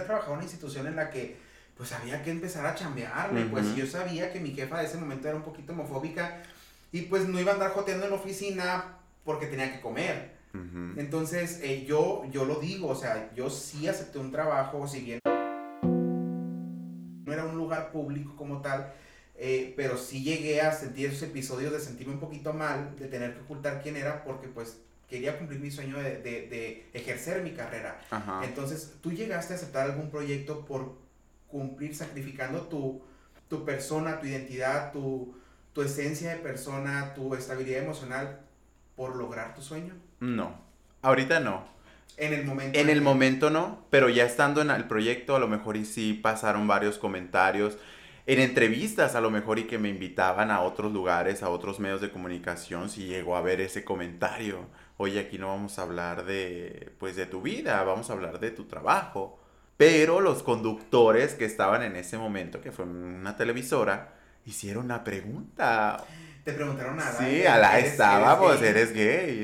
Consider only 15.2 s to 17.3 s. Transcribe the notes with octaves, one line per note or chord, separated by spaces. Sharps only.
D4 F4 B4
F3 B3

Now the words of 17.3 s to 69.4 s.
no era un lugar público como tal, eh, pero sí llegué a sentir esos episodios de sentirme un poquito mal, de tener que ocultar quién era, porque pues quería cumplir mi sueño de, de, ejercer mi carrera. Entonces, ¿tú llegaste a aceptar algún proyecto por cumplir sacrificando tu, tu persona, tu identidad, tu, tu esencia de persona, tu estabilidad emocional por lograr tu sueño? No, ahorita no. En el momento. En el momento no, pero ya estando en el proyecto a lo mejor y sí pasaron varios comentarios en entrevistas a lo mejor y que me invitaban a otros lugares, a otros medios de comunicación, si llegó a ver ese comentario oye, aquí no vamos a hablar de, pues, de tu vida, vamos a hablar de tu trabajo. Pero los conductores que estaban en ese momento, que fue una televisora, hicieron una pregunta. Te preguntaron nada. Sí, a la estaba, pues eres gay.